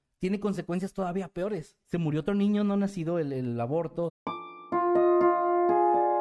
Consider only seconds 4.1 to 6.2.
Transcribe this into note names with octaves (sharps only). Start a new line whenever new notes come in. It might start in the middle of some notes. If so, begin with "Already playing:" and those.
D6
F4
D#5
F4
G#4
D5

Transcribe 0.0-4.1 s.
tiene consecuencias todavía peores? Se murió otro niño no nacido, el, el aborto.